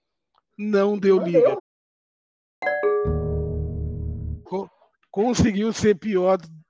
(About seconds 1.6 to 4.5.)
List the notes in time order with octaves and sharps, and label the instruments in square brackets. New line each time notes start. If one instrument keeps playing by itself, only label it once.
[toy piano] D5 F#5
G#4
[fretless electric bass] D1 D#2